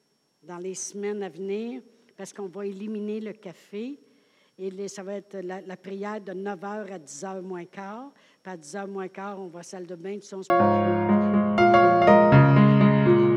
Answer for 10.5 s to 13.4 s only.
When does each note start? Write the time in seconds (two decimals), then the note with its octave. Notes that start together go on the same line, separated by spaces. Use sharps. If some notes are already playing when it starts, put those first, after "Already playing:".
Already playing: F3 C#5 F5
10.60 G#2
10.84 F3
11.09 G#3
11.33 G#3
11.58 A#2 F5
11.74 C#5 F5
11.83 F3
12.02 F5
12.07 G#3 A#4 D#5
12.32 C#3
12.56 G#3
12.81 G#3
13.06 A#2